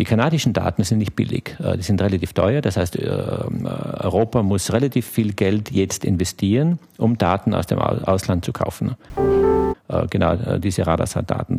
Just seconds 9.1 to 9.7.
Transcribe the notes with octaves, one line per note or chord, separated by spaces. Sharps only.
D2 C3 F#3 G4
A4